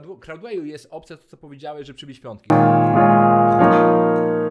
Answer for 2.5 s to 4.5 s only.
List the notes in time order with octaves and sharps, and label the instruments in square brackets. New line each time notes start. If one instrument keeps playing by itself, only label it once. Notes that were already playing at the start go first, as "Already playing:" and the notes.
Already playing: [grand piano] A#2 G#3 F4 C#5 [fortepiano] D#3
[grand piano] A#2 G#3 F4 C#5
[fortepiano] F3 [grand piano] A#3 D#4 C#5 F5